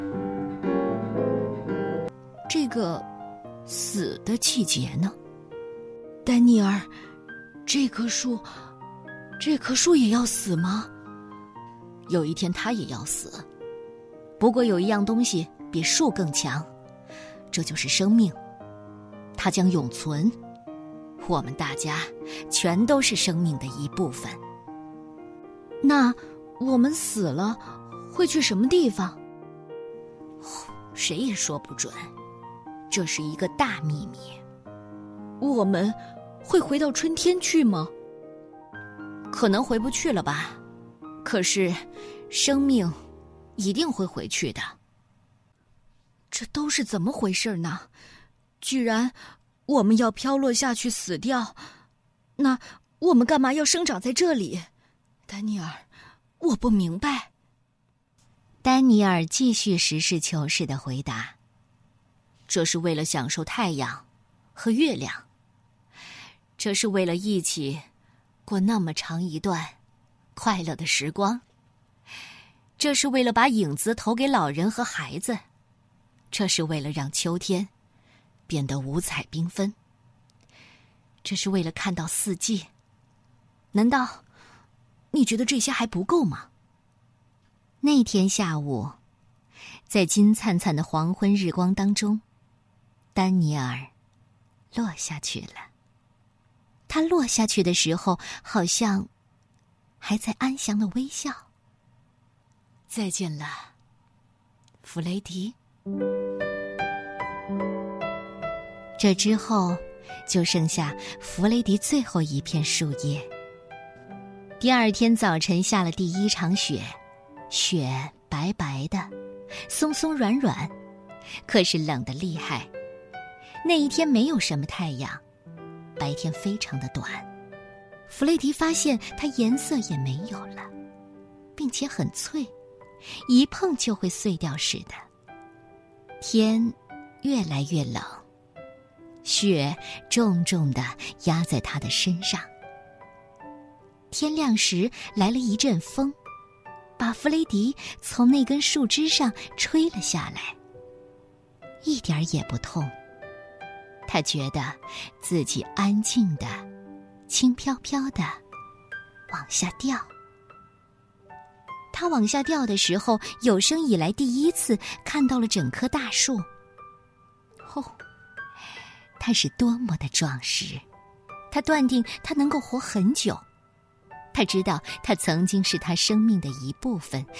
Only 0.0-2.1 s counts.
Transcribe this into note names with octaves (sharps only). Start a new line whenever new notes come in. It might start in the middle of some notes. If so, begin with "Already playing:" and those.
Already playing: G2
D3 G3
D3
G3 A#3 C#4 F4
A2
E3 G#3 C4
C3
D#3 G3
E3